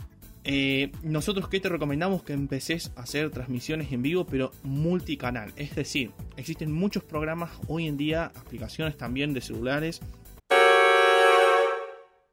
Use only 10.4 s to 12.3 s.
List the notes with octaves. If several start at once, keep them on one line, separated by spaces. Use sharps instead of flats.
F#4 G4 A4 A#4 C#5